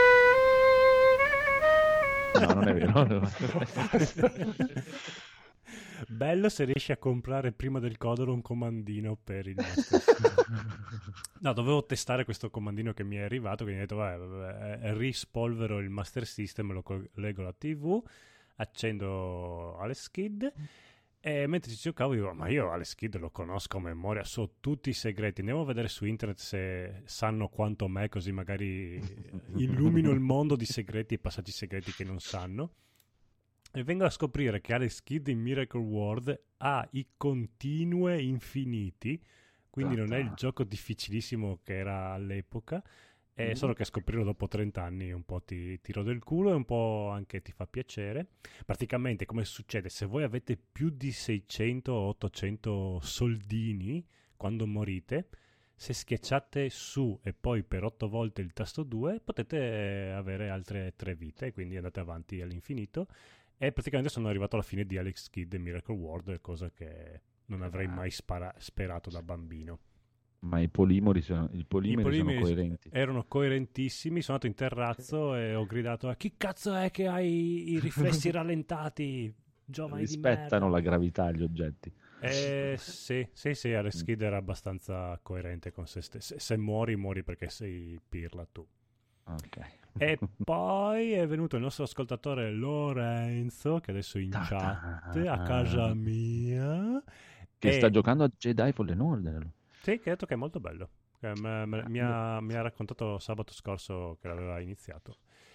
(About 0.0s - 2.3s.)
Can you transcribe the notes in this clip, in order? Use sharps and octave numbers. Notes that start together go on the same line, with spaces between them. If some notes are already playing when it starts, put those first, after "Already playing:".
Already playing: B4
C5
C#5
D5
C#5
D5
C#5
D#5
C#5